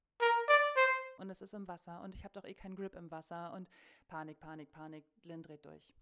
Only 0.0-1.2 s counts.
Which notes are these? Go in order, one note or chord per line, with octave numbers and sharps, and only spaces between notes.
A#4
D5
C5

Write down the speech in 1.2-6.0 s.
Und es ist im Wasser und ich habe doch eh keinen Grip im Wasser und Panik, Panik, Panik, Lynn dreht durch.